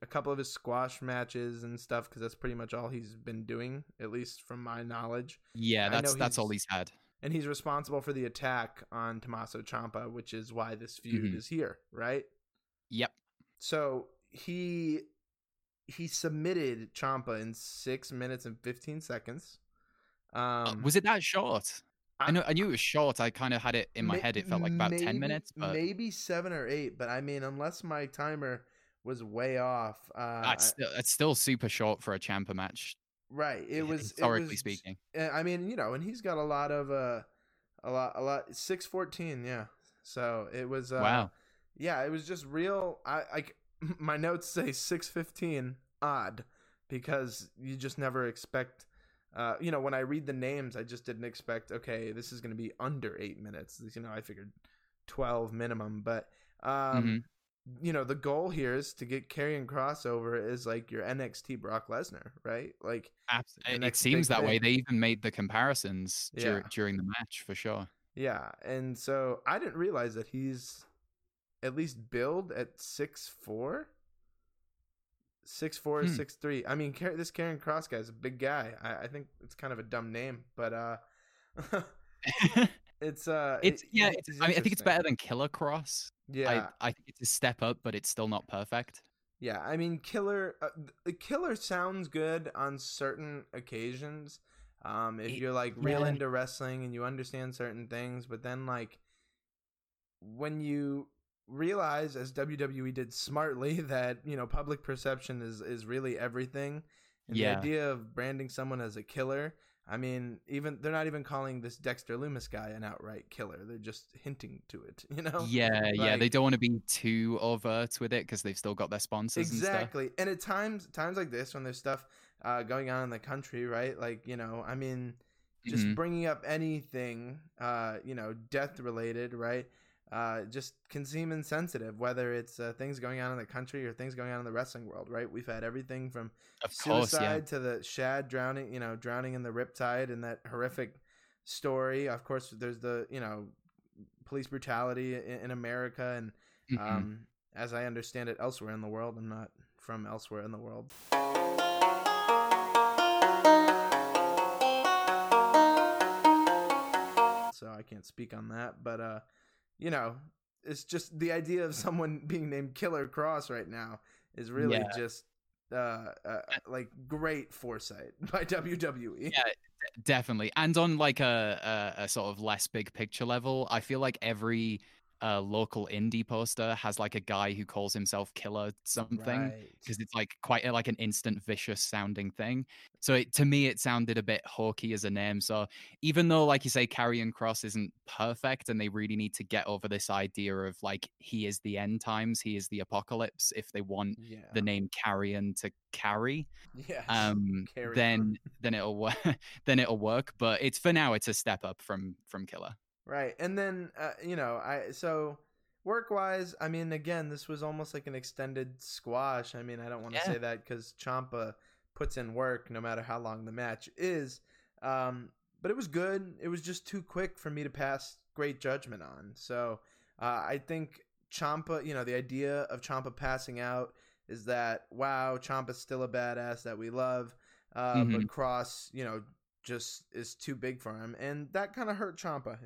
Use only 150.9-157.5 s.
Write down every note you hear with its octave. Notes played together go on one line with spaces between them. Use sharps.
C#3
F3
F4
F#3
G#4
A#3
F#3
A#3
F4
F#3
D#4
F#3
C#3
F3
F#3
C4
F#4
F#3
A#3
D#4
F4
F#3
D#4
F3
C#4
F#3
A#3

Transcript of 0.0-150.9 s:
a couple of his squash matches and stuff because that's pretty much all he's been doing, at least from my knowledge. Yeah, that's that's all he's- he's had. And he's responsible for the attack on Tommaso Ciampa, which is why this feud Mhm. is here, right? Yep. So he he submitted Ciampa in six minutes and fifteen seconds. Uh, Um, was it that short? I, I- know. I knew it was short. I kind of had it in my May- head. It felt like about maybe- ten minutes, but maybe seven or eight. But I mean, unless my timer was way off, uh, that's still, it's still super short for a Ciampa match. Right? It was historically it was, speaking. uh, I mean, you know, and he's got a lot of uh, a lot, a lot, six fourteen, yeah. So it was uh, Wow. yeah, it was just real. I like my notes say six fifteen odd because you just never expect. Uh, you know, when I read the names, I just didn't expect. Okay, this is going to be under eight minutes. You know, I figured twelve minimum, but um, Mhm. You know, the goal here is to get Karrion crossover is like your NXT Brock Lesnar, right? Like, Abs- the It, seems that way. They even made the comparisons dur- during the match for sure. yeah, and so I didn't realize that he's at least billed at six four. Six four, Hmm. six three. I mean, this Karrion Kross guy is a big guy. I, I think it's kind of a dumb name, but uh, it's uh, it's it- yeah. It's, I mean, I think it's better than Killer Cross. Yeah, I, I think it's a step up, but it's still not perfect. Yeah, I mean, killer. Uh, the killer sounds good on certain occasions. Um, if It- you're like real yeah. into wrestling and you understand certain things, but then like when you realize, as WWE did smartly, that you know public perception is is really everything, and Yeah. the idea of branding someone as a killer. I mean, even they're not even calling this Dexter Lumis guy an outright killer. They're just hinting to it. You know? Yeah, yeah. They don't want to be too overt with it because they've still got their sponsors and stuff. exactly and at times times like this when there's stuff uh, going on in the country right like you know i mean just Mhm. bringing up anything uh, you know death related right uh, just can seem insensitive whether it's uh, things going on in the country or things going on in the wrestling world right we've had everything from course, suicide yeah. to the shad drowning you know drowning in the riptide and that horrific story of course there's the you know police brutality in, in america and Mhm. um, as I understand it elsewhere in the world. I'm not from elsewhere in the world,